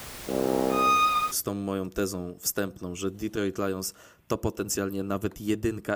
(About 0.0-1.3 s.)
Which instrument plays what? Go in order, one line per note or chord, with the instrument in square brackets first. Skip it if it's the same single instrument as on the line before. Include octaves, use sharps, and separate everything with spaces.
[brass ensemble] C2 A#2
[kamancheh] D#6